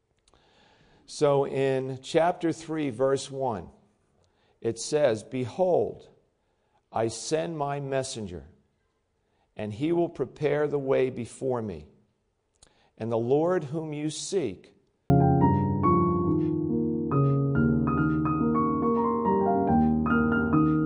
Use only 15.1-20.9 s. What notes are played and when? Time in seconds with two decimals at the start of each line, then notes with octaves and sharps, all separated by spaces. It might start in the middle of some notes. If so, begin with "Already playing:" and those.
Already playing: F2 C#3 F5 G5
15.20 G5
15.41 G2 A#5
15.83 F3 C#6
16.27 D#3
16.70 A#3
17.11 C#3 D#6
17.55 D#2 F6
17.87 D#6
17.97 D#3 F6
18.25 D#6
18.40 A#3
18.55 C#6
18.82 A#3 C#6
18.96 A#5
19.04 C6
19.25 G3 A#5
19.40 G5
19.46 F5
19.67 D#2 G5
20.06 D#6
20.10 A#3 F6
20.32 F6
20.52 D#3 D#6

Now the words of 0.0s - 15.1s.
So in chapter 3, verse 1, it says, Behold, I send my messenger, and he will prepare the way before me. And the Lord whom you seek